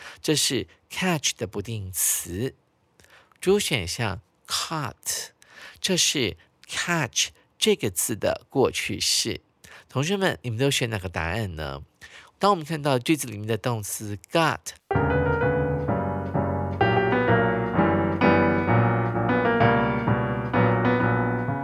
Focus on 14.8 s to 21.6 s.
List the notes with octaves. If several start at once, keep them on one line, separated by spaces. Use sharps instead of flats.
G4
E1 D2 C#3 A#4
B4
A#4
E1 D2 C#3 B4
F#1 F#2 C#3 G3
F#1 F#2 C#3 G3
B1 A#2 F#3 G4
G4
B3
B1 A#2 F#3 A#3
G1 F#2 E3 G3
G1 F#2 E3 G3 B3
A#1 A#2 F#3
A#1 A#2 F#3
B3
A#3
C#2 B2 G3 A#3
C#2 B2 G3
A#1 A#2 F#3 B3
B3
A#1 A#2 F#3 B3
C#3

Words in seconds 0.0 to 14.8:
这是 catch 的不定词。主选项 caught，这是 catch 这个字的过去式。同学们，你们都选哪个答案呢？当我们看到句子里面的动词 got